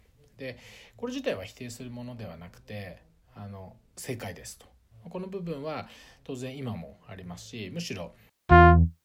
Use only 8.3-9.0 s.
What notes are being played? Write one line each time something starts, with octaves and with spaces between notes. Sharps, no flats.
E2 F4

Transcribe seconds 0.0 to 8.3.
でこれ自体は否定するものではなくてあの正解ですとこの部分は当然今もありますしむしろ、